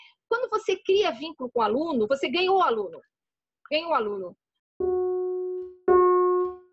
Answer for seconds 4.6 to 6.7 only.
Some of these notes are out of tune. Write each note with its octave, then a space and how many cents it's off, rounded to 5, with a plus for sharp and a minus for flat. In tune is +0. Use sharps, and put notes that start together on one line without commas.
F#4 -20
F#4 -40